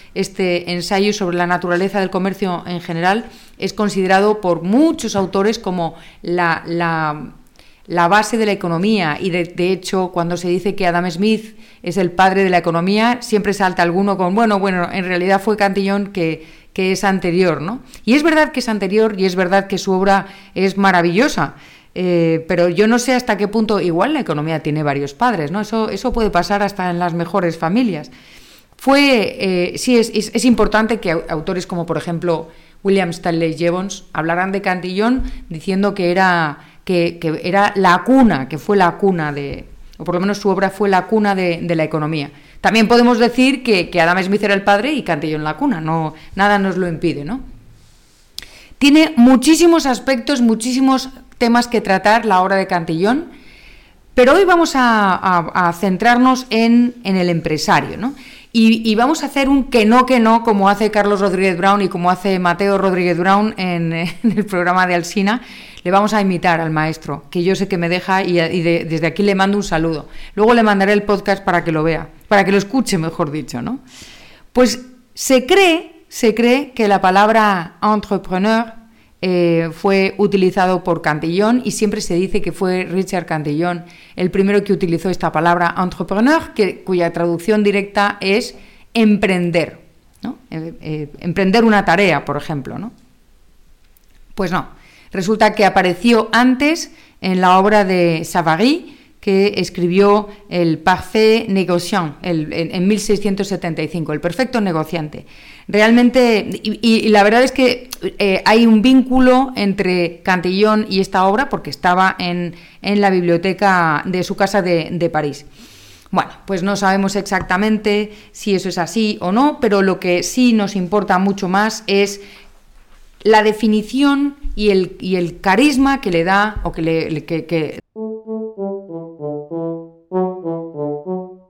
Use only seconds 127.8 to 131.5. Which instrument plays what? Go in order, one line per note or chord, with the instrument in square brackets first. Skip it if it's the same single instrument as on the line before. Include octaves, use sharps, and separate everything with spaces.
[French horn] A3
A3
G3
E3
D3
E3
F#3
E3
D3
F#3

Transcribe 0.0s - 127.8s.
este ensayo sobre la naturaleza del comercio en general es considerado por muchos autores como la, la, base de la economía y de, de, hecho cuando se dice que Adam Smith es el padre de la economía, siempre salta alguno con, bueno, bueno, en realidad fue Cantillón que, que es anterior, ¿no? Y es verdad que es anterior y es verdad que su obra es maravillosa. Eh, pero yo no sé hasta qué punto, igual la economía tiene varios padres, ¿no? Eso, eso puede pasar hasta en las mejores familias. Fue, eh, sí, es, es, importante que autores como, por ejemplo, William Stanley Jevons hablaran de Cantillón diciendo que era, que, que era la cuna, que fue la cuna de, o por lo menos su obra fue la cuna de, la economía. También podemos decir que, que, Adam Smith era el padre y Cantillón la cuna, no, nada nos lo impide, ¿no? Tiene muchísimos aspectos, muchísimos temas que tratar la obra de Cantillón, pero hoy vamos a, centrarnos en, en, el empresario, ¿no? Y, vamos a hacer un que no, que no, como hace Carlos Rodríguez Brown y como hace Mateo Rodríguez Brown en, el programa de Alsina. Le vamos a imitar al maestro, que yo sé que me deja y, y de, desde aquí le mando un saludo. Luego le mandaré el podcast para que lo vea, para que lo escuche, mejor dicho, ¿no? Pues se cree, se cree que la palabra entrepreneur eh, fue utilizado por Cantillón y siempre se dice que fue Richard Cantillón el primero que utilizó esta palabra entrepreneur, cuya traducción directa es emprender, eh, eh, emprender una tarea, por ejemplo. ¿no? Pues no, resulta que apareció antes en la obra de Savary, que escribió el Parfait Négociant en, en, 1675, el perfecto negociante. Realmente, y, y la verdad es que eh, hay un vínculo entre Cantillón y esta obra, porque estaba en, en la biblioteca de su casa de, de París. Bueno, pues no sabemos exactamente si eso es así o no, pero lo que sí nos importa mucho más es la definición y el, y el carisma que le da o que le, que, que,